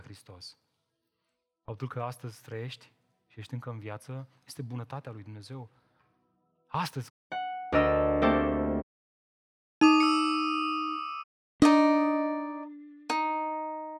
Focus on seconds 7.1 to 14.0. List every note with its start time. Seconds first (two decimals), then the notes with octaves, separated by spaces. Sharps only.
7.32 F#5
7.72 D2 D4 A#4 D#5 E6
8.22 A3 A#3 C4 G4 A4
9.81 D#4 D6 D#6 D#7
10.00 E6 C#7
11.62 D4 D#4 D5 D#5
13.10 D#4